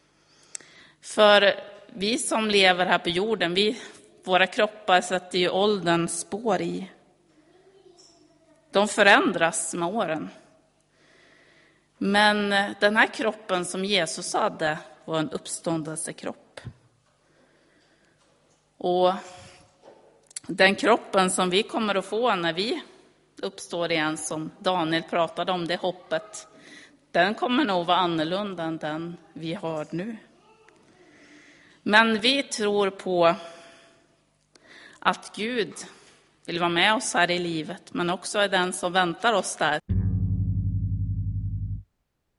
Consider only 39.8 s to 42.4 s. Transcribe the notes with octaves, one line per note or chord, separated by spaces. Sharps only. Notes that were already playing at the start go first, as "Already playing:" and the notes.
G#1 F#2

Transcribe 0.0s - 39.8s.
För vi som lever här på jorden, vi, våra kroppar sätter ju åldern spår i. De förändras med åren. Men eh, den här kroppen som Jesus hade var en uppståndelsekropp. Och den kroppen som vi kommer att få när vi uppstår igen, som Daniel pratade om, det hoppet, den kommer nog vara annorlunda än den vi har nu. Men vi tror på att Gud vill vara med oss här i livet, men också är den som väntar oss där,